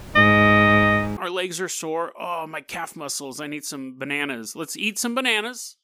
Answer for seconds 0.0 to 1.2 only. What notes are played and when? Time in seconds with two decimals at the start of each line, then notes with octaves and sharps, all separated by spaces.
0.15 G#2 D#5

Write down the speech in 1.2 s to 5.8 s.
Our legs are sore. Oh, my calf muscles. I need some bananas. Let's eat some bananas.